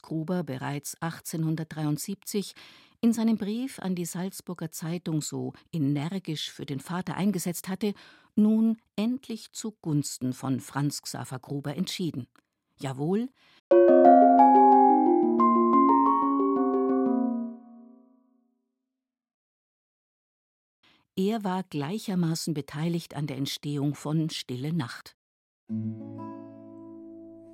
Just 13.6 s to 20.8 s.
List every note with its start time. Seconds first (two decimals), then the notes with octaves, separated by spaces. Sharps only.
13.71 F4 C#5
13.88 C4 D#5
14.05 C4 F5
14.22 G#4
14.38 C4 G#5
14.55 G4 G#5
14.72 C4 G5
14.89 D#4
15.06 F4
15.23 A#3
15.39 A#3 C6
15.55 F4
15.73 C#4 C6
15.89 G#4 A#5
16.06 G#4 C#6
16.22 C#4
16.40 G4
16.56 C4
16.74 G4
16.89 C4
17.06 A#3